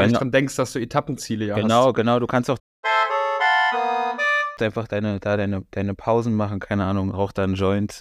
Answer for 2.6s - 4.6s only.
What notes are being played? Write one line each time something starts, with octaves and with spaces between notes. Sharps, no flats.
A4 C5 E5 G#5 C6
G#4 A4 C#5
F5 F#5 A5 B5 C6
A#3 B3 D#6
D5 D6 D#6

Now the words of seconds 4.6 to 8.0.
einfach deine, da deine, deine Pausen machen, keine Ahnung, rauch da einen Joint,